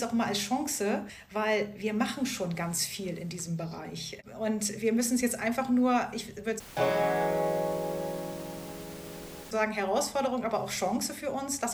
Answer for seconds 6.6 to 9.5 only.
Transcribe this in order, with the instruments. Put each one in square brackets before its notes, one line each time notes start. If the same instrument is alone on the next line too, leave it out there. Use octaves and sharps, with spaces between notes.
[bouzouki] E3 F#3 G#3 C#4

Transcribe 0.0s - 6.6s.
auch immer als Chance, weil wir machen schon ganz viel in diesem Bereich. Und wir müssen es jetzt einfach nur, ich würde